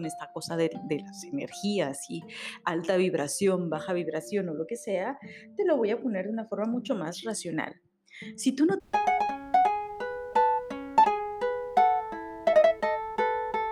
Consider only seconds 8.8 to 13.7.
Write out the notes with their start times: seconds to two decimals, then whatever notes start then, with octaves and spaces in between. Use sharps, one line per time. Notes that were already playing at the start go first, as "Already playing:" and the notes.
8.93 G#4 G#5
9.07 F#5
9.20 G#5
9.29 C#4
9.54 F#5
9.65 G#4 G#5
10.00 B4
10.35 B4 A5
10.70 C#4
10.98 A5
11.06 G#4 G#5
11.41 B4
11.77 A4 F#5
12.12 E4
12.47 A4 E5
12.56 D#5
12.64 E5
12.82 A4 D#5
13.18 A4 B4
13.54 A4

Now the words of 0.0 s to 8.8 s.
esta cosa de, de las energías y alta vibración, baja vibración o lo que sea, te lo voy a poner de una forma mucho más racional. Si tú no